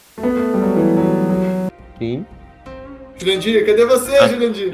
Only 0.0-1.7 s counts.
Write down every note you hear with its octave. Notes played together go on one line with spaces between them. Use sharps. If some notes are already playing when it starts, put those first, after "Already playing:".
A3
B3
A3
G3
F#3
E3
F#3
E3
F#3